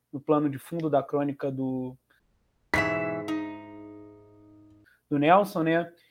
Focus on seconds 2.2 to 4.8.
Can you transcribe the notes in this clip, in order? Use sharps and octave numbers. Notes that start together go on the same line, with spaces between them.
G#2 B2 E3 G#3 E5 B6
D#4